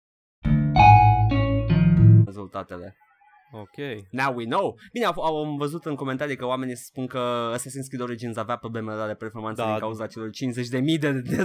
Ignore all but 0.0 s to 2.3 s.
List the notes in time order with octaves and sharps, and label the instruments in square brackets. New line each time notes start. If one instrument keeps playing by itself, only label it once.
[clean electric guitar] D2 [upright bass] D#3 A3
[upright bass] A1 G#2 [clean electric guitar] F#5 G#5
[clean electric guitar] C#4
D#3 F3
[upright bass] A2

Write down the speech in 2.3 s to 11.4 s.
rezultatele. Ok. Now we know. Bine, au, au am văzut în comentarii că oamenii spun că Assassin's Creed Origins avea probleme de performanță Da. din cauza celor 50.000 de, de, de